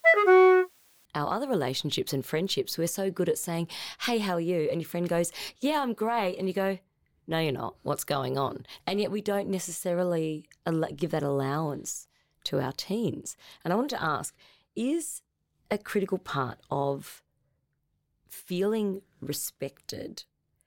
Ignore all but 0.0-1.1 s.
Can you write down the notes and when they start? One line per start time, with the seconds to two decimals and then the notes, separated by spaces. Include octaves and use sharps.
0.04 E5
0.15 G#4
0.26 F#4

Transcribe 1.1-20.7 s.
our other relationships and friendships, we're so good at saying, Hey, how are you? And your friend goes, Yeah, I'm great. And you go, No, you're not. What's going on? And yet, we don't necessarily give that allowance to our teens. And I wanted to ask, is a critical part of feeling respected,